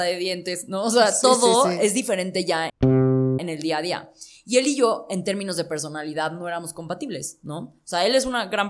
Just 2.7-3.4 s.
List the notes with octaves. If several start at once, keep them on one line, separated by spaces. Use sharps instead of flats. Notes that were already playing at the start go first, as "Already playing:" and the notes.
C3